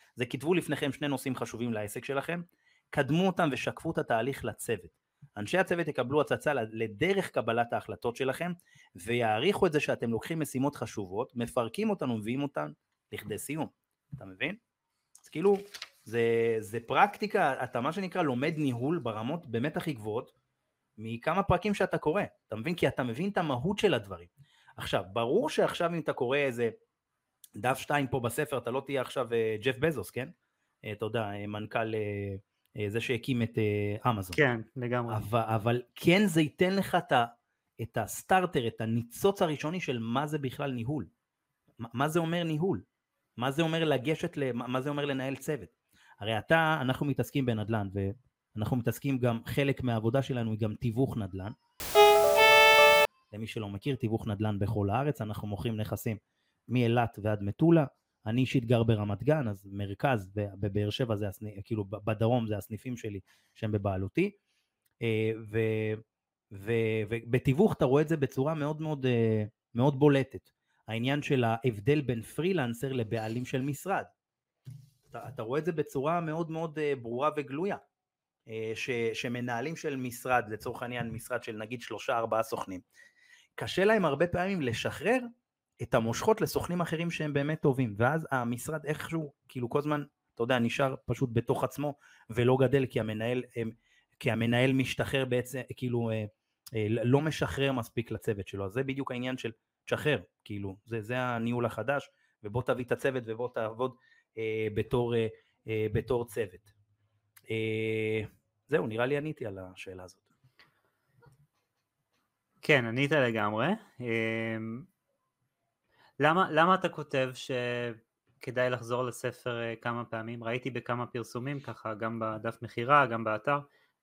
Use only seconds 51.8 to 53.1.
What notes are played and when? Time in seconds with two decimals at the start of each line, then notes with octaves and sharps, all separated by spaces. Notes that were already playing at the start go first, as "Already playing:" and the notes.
51.95 G#4 E5
52.15 E5
52.24 D5
52.37 A4
52.51 D5
52.78 D5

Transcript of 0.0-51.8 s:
זה כתבו לפניכם שני נושאים חשובים לעסק שלכם, קדמו אותם ושקפו את התהליך לצוות. אנשי הצוות יקבלו הצצה לדרך קבלת ההחלטות שלכם ויעריכו את זה שאתם לוקחים משימות חשובות, מפרקים אותן ומביאים אותן לכדי סיום, אתה מבין? אז כאילו, זה, זה פרקטיקה, אתה מה שנקרא לומד ניהול ברמות באמת הכי גבוהות, מכמה פרקים שאתה קורא, אתה מבין? כי אתה מבין את המהות של הדברים. עכשיו, ברור שעכשיו אם אתה קורא איזה דף שתיים פה בספר, אתה לא תהיה עכשיו אה, ג'ף בזוס, כן? אה, אתה יודע, אה, מנכ"ל, זה שהקים את אמזון. כן, לגמרי. אבל, אבל כן זה ייתן לך את, ה, את הסטארטר, את הניצוץ הראשוני של מה זה בכלל ניהול. מה, מה זה אומר ניהול? מה זה אומר לגשת, מה זה אומר לנהל צוות? הרי אתה, אנחנו מתעסקים בנדל"ן, אנחנו מתעסקים גם, חלק מהעבודה שלנו היא גם תיווך נדל"ן.